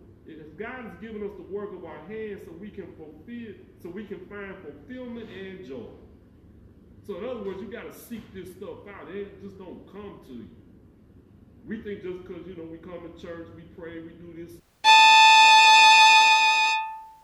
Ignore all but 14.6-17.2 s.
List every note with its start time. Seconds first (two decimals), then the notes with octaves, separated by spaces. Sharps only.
14.85 A5 D#6